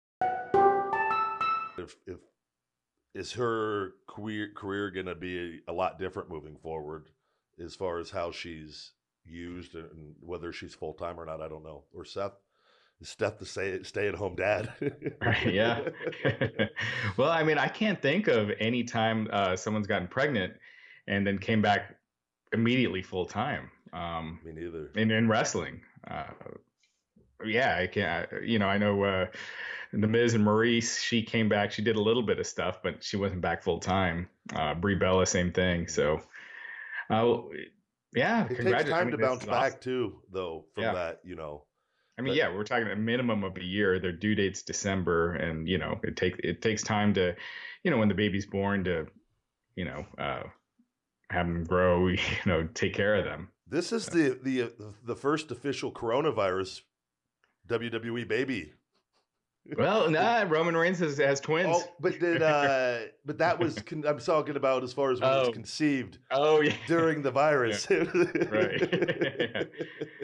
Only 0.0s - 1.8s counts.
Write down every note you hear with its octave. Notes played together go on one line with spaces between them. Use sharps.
F#5
G4
A5
E6
E6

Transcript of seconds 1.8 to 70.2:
If if is her career career going to be a lot different moving forward, as far as how she's used and whether she's full time or not. I don't know. Or Seth, Steph the stay stay at home dad. yeah. well, I mean, I can't think of any time uh, someone's gotten pregnant and then came back immediately full time. Um, Me neither. in, in wrestling. Uh, yeah, I can't. You know, I know uh, the Miz and Maryse. She came back. She did a little bit of stuff, but she wasn't back full time. Uh, Brie Bella, same thing. So, uh, yeah, It takes congratu- I time mean, to bounce back awesome. too, though. From Yeah. that, you know, I mean, yeah, we're talking a minimum of a year. Their due date's December, and you know, it takes it takes time to, you know, when the baby's born to, you know, uh, have them grow. You know, take care of them. this is the the the first official coronavirus WWE baby. Well, nah, Roman Reigns has, has twins. Oh, but did uh, but that was con- I'm talking about as far as when it Oh. was conceived Oh, yeah. during the virus. Right.